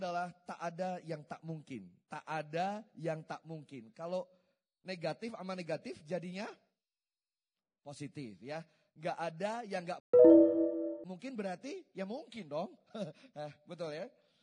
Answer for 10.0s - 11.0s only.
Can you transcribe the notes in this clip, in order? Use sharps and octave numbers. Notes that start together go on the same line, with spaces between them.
B4
D#5
E4
D5